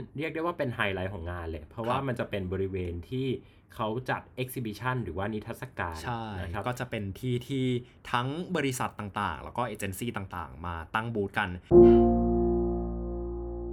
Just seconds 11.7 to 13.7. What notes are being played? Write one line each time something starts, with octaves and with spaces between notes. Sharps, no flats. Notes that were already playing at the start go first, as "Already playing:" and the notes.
A#1 A#2 F3